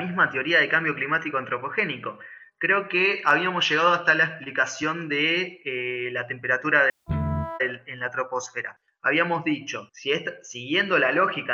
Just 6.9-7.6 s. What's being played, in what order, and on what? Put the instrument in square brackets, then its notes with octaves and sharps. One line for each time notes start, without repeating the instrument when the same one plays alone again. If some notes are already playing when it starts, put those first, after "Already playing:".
[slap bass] E2 D3 A3 [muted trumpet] E4